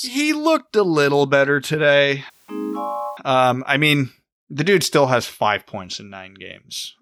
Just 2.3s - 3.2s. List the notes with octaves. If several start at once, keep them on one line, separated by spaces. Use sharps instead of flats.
G#3 A#3 C4 D#4 G#4
D5 F5 G#5 C6 C#6 E6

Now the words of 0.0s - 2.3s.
He looked a little better today.